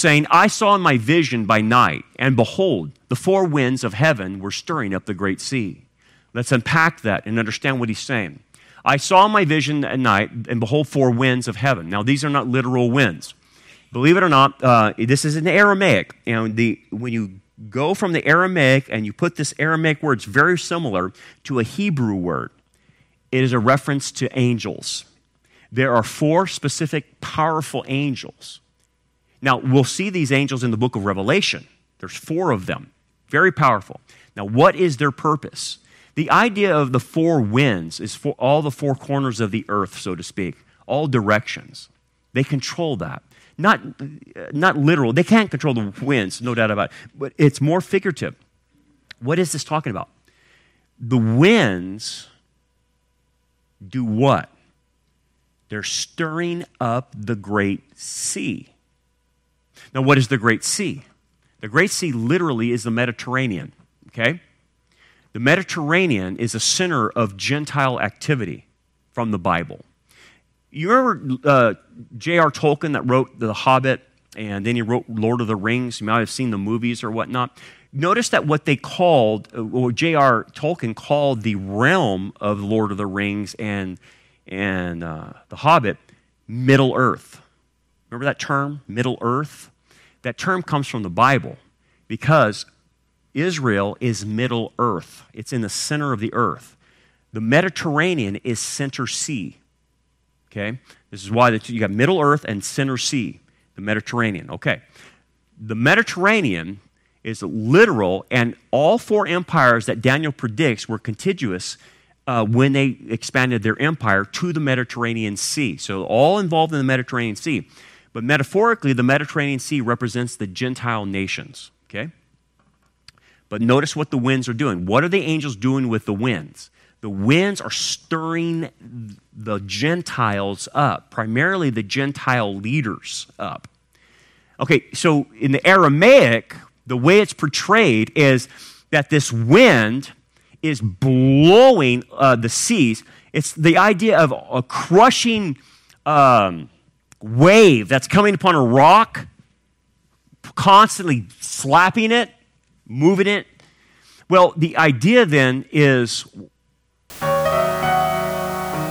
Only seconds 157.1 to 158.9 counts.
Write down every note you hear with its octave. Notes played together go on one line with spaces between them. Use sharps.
D#2 C#5
D#5
F#3 E5
D#2 F#5
F#3
F#3
D#3